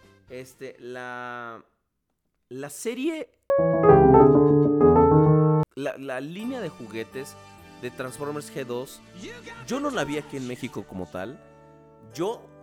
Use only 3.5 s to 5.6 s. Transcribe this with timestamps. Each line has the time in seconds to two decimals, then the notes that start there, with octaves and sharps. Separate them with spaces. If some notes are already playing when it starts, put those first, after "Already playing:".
Already playing: C#5
3.58 E3
3.73 E3
3.83 G#4
3.89 C#2 G4
4.04 C3
4.14 A4
4.19 D3 G#4
4.35 D3
4.50 D3
4.65 D3
4.80 E2 G#4
4.96 C#3 A4
5.11 D#3
5.26 D#3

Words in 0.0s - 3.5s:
este la la serie